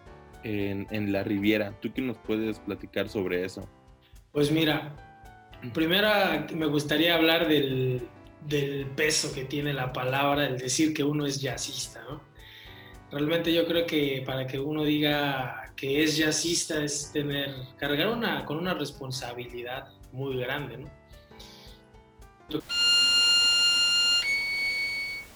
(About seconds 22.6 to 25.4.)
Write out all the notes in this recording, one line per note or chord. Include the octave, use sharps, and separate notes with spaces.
F6
C#7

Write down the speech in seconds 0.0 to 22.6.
en, en la Riviera. ¿Tú qué nos puedes platicar sobre eso? Pues mira, primero me gustaría hablar del, del peso que tiene la palabra, el decir que uno es jazzista, ¿no? Realmente yo creo que para que uno diga que es jazzista es tener, cargar una, con una responsabilidad muy grande, ¿no? Yo